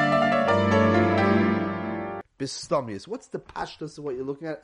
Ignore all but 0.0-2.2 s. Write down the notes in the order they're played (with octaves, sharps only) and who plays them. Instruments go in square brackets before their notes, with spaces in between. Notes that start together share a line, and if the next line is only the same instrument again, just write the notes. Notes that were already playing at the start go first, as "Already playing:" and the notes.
Already playing: [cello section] D3 G3 A#3 [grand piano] D5 E5 F5
[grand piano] E5
F5
C#5 E5
[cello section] G2 F3 A3 E4 [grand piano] A#4 D5
[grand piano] A4 C#5
F4
G4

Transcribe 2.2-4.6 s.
bistomis? What's the pashtas of what you're looking at?